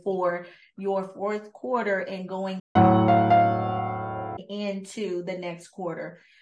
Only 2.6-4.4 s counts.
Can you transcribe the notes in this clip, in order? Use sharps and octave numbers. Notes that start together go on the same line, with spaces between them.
A2 F#3 F#5
F5
F5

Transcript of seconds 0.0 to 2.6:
for your fourth quarter and going